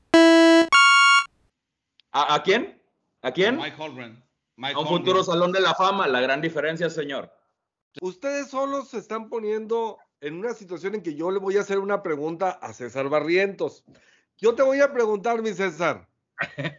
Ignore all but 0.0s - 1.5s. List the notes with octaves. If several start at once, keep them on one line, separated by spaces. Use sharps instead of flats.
E4
C#6 F6